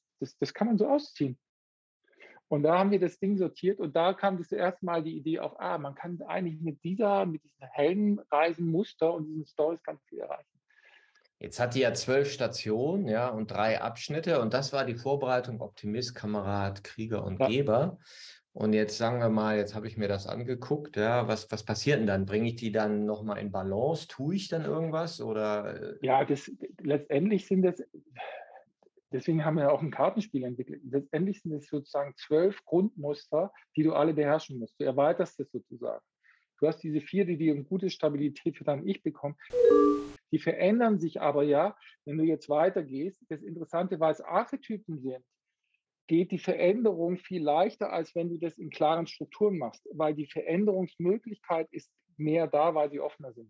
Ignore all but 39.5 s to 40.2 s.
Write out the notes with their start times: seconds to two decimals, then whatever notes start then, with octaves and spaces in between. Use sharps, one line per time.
39.53 B4
39.59 A#4
39.65 G#4
39.70 D4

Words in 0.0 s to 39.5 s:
das, das kann man so ausziehen. Und da haben wir das Ding sortiert und da kam das erste Mal die Idee auf, ah, man kann eigentlich mit dieser, mit diesen Heldenreisenmuster und diesen Stories ganz viel erreichen. Jetzt hat die ja zwölf Stationen, ja, und drei Abschnitte. Und das war die Vorbereitung Optimist, Kamerad, Krieger und ja. Geber. Und jetzt sagen wir mal, jetzt habe ich mir das angeguckt, ja, was, was passiert denn dann? Bringe ich die dann nochmal in Balance? Tue ich dann irgendwas oder? Äh? Ja, das, letztendlich sind das, deswegen haben wir auch ein Kartenspiel entwickelt. Letztendlich sind es sozusagen zwölf Grundmuster, die du alle beherrschen musst. Du erweiterst es sozusagen. Du hast diese vier, die dir eine gute Stabilität für dein Ich bekommen.